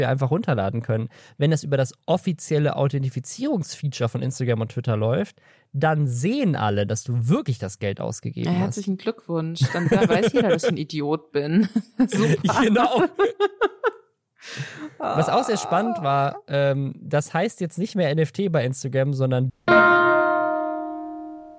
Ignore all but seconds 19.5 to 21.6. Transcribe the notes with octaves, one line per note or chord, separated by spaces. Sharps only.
D#4 F4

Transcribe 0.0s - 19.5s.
ja einfach runterladen können. Wenn das über das offizielle Authentifizierungsfeature von Instagram und Twitter läuft, dann sehen alle, dass du wirklich das Geld ausgegeben Ja, hast. herzlichen Glückwunsch. Dann weiß jeder, dass ich ein Idiot bin. Super. Genau. Was auch sehr spannend war, ähm, das heißt jetzt nicht mehr NFT bei Instagram, sondern